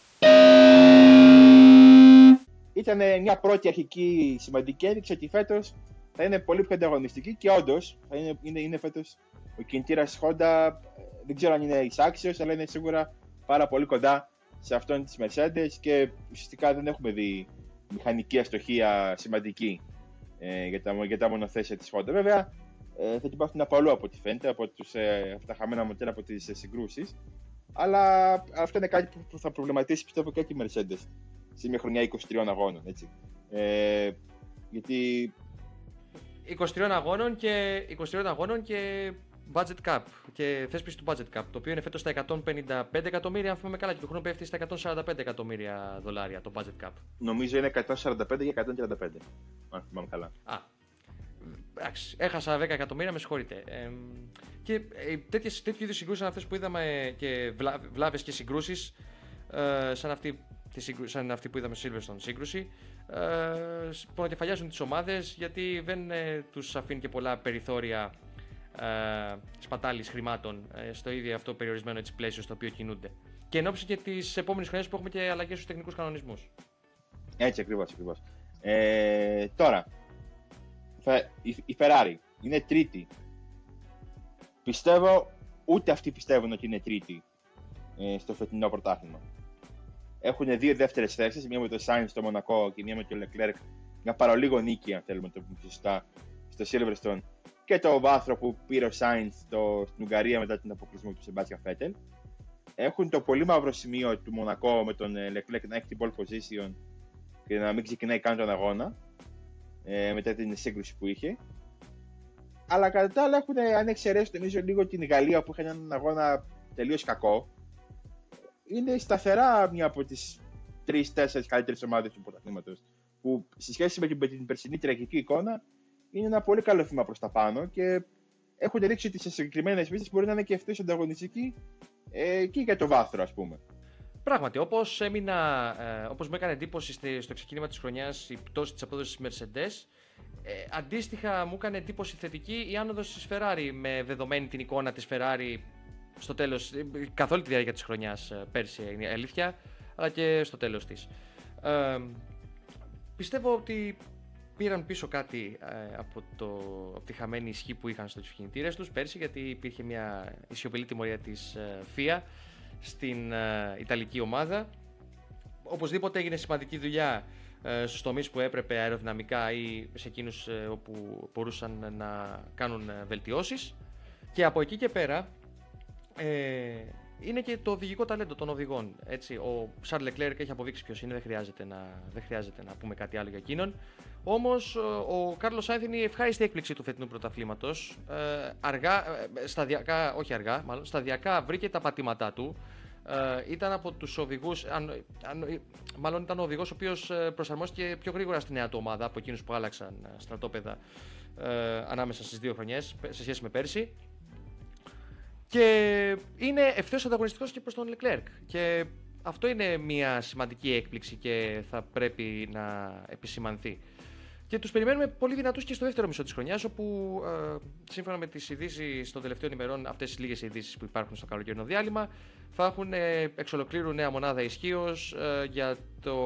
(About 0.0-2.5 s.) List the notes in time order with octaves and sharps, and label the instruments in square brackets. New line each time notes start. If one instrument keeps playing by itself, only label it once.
[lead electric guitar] C4 D#5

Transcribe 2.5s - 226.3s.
Ήταν μια πρώτη αρχική σημαντική ένδειξη ότι φέτος θα είναι πολύ πιο ανταγωνιστική και όντως είναι, είναι, είναι φέτος ο κινητήρας τη Honda. Δεν ξέρω αν είναι εισάξιο, αλλά είναι σίγουρα πάρα πολύ κοντά σε αυτόν της Mercedes και ουσιαστικά δεν έχουμε δει μηχανική αστοχία σημαντική ε, για, τα, για τα μονοθέσια της Honda. Βέβαια, ε, θα την από αλλού από ό,τι φαίνεται, από τους, ε, αυτά τα χαμένα μοντέλα από τις ε, συγκρούσεις. Αλλά αυτό είναι κάτι που θα προβληματίσει πιστεύω και η Mercedes σε μια χρονιά 23 αγώνων. Έτσι. Ε, γιατί... 23 αγώνων και, 23 αγώνων και budget cap και θέσπιση του budget cap, το οποίο είναι φέτος στα 155 εκατομμύρια, αν θυμάμαι καλά, και του χρόνου πέφτει στα 145 εκατομμύρια δολάρια το budget cap. Νομίζω είναι 145 ή 135, αν θυμάμαι καλά. Α, Εντάξει, έχασα 10 εκατομμύρια, με συγχωρείτε. Ε, και ε, τέτοιες, τέτοιου είδους συγκρούσεις σαν αυτές που είδαμε και βλά, βλάβες και συγκρούσεις, ε, σαν, αυτή, σαν αυτή που είδαμε στο Silverstone σύγκρουση, ε, πονοκεφαλιάζουν τις ομάδες γιατί δεν ε, τους αφήνει και πολλά περιθώρια ε, σπατάλης χρημάτων ε, στο ίδιο αυτό περιορισμένο έτσι, πλαίσιο στο οποίο κινούνται. Και εν και τις επόμενες χρονιές που έχουμε και αλλαγές στους τεχνικούς κανονισμούς. Έτσι ακριβώς. Ακριβώς. Ε, τώρα, η Ferrari είναι τρίτη. Πιστεύω ούτε αυτοί πιστεύουν ότι είναι τρίτη ε, στο φετινό πρωτάθλημα. Έχουν δύο δεύτερες θέσεις, μία με το Sainz στο Μονακό και μία με το Leclerc. Μια παρολίγο νίκη, αν θέλουμε να το πούμε σωστά, στο Silverstone. Και το βάθρο που πήρε ο Sainz στο, στην Ουγγαρία μετά την αποκλεισμό του Σεμπάτσια Φέτελ. Έχουν το πολύ μαύρο σημείο του Μονακό με τον ε, Leclerc να έχει την pole position και να μην ξεκινάει καν τον αγώνα ε, μετά την σύγκρουση που είχε. Αλλά κατά τα άλλα έχουν, αν εξαιρέσεις νομίζω λίγο την Γαλλία που είχε έναν αγώνα τελείως κακό, είναι σταθερά μια από τις τρει-τέσσερι καλύτερες ομάδες του πρωταθλήματος. Που σε σχέση με την, με την περσινή τραγική εικόνα είναι ένα πολύ καλό βήμα προς τα πάνω και έχουν δείξει ότι σε συγκεκριμένες πίστε μπορεί να είναι και αυτέ ανταγωνιστικοί ε, και για το βάθρο, ας πούμε. Πράγματι, όπως ε, όπως μου έκανε εντύπωση στο ξεκίνημα της χρονιάς η πτώση της απόδοσης της Mercedes, ε, αντίστοιχα μου έκανε εντύπωση θετική η άνοδος της Ferrari με δεδομένη την εικόνα της Ferrari στο τέλος, ε, καθ' όλη τη διάρκεια της χρονιάς ε, πέρσι είναι αλήθεια, αλλά και στο τέλος της. Ε, πιστεύω ότι πήραν πίσω κάτι από, το, από τη χαμένη ισχύ που είχαν στους κινητήρες τους πέρσι γιατί υπήρχε μια ισιοπηλή τιμωρία της FIA στην uh, Ιταλική ομάδα. Οπωσδήποτε έγινε σημαντική δουλειά uh, στους τομείς που έπρεπε αεροδυναμικά ή σε εκείνους uh, όπου μπορούσαν να κάνουν βελτιώσεις. Και από εκεί και πέρα είναι και το οδηγικό ταλέντο των οδηγών. Έτσι, ο Σαρλ Λεκλέρκ έχει αποδείξει ποιος είναι, δεν χρειάζεται, να, δεν χρειάζεται να πούμε κάτι άλλο για εκείνον. Όμως ο Κάρλος Σάινθ είναι η ευχάριστη έκπληξη του φετινού πρωταθλήματος. Ε, αργά, σταδιακά, όχι αργά, μάλλον σταδιακά βρήκε τα πατήματά του. Ε, ήταν από τους οδηγούς, μάλλον ήταν ο οδηγός ο οποίος ε, προσαρμόστηκε πιο γρήγορα στη νέα του ομάδα από εκείνους που άλλαξαν ε, στρατόπεδα ε, ανάμεσα στις δύο χρονιές σε σχέση με πέρσι. Και είναι ευθέως ανταγωνιστικός και προς τον Leclerc. Και αυτό είναι μια σημαντική έκπληξη και θα πρέπει να επισημανθεί. Και τους περιμένουμε πολύ δυνατούς και στο δεύτερο μισό της χρονιάς, όπου ε, σύμφωνα με τις ειδήσεις των τελευταίων ημερών, αυτές τις λίγες ειδήσεις που υπάρχουν στο καλοκαιρινό διάλειμμα, θα έχουν ε, εξ ολοκλήρου νέα μονάδα ισχύως ε, για,